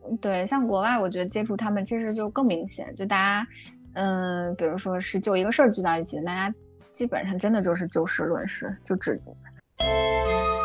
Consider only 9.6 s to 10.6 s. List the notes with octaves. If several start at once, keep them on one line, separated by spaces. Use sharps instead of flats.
C2 A4 C5 E5
F#3 D#6